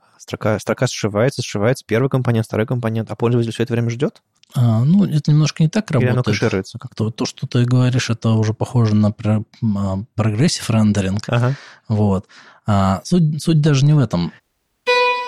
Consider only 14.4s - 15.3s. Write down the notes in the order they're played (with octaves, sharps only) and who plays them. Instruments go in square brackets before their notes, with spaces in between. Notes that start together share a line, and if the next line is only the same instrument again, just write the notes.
[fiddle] B4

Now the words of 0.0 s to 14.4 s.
Строка, строка сшивается, сшивается, первый компонент, второй компонент, а пользователь все это время ждет? А, ну, это немножко не так работает. Или оно кэшируется как-то? То, что ты говоришь, это уже похоже на а, progressive rendering. Ага. Вот. А, суть, суть даже не в этом.